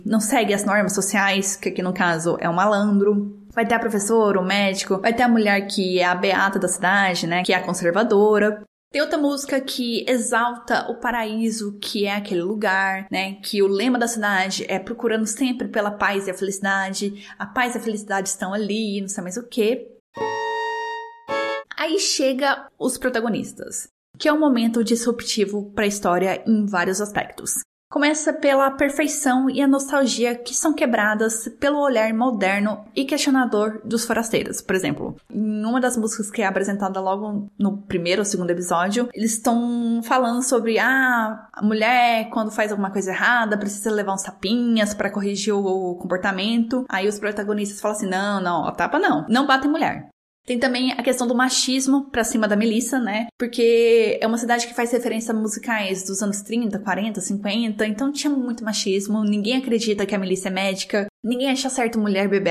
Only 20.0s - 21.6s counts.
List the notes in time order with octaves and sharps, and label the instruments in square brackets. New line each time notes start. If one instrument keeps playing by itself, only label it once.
[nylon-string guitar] A4 C#5 [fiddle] A#5
[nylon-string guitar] E4 G#4 [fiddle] A4 C#5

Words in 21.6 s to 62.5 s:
Aí chega os protagonistas, que é um momento disruptivo para a história em vários aspectos. Começa pela perfeição e a nostalgia que são quebradas pelo olhar moderno e questionador dos forasteiros. Por exemplo, em uma das músicas que é apresentada logo no primeiro ou segundo episódio, eles estão falando sobre ah, a mulher quando faz alguma coisa errada precisa levar uns tapinhas para corrigir o comportamento. Aí os protagonistas falam assim: "Não, não, a tapa não. Não bate mulher". Tem também a questão do machismo pra cima da Melissa, né? Porque é uma cidade que faz referência a musicais dos anos 30, 40, 50, então tinha muito machismo, ninguém acredita que a Melissa é médica, ninguém acha certo mulher beber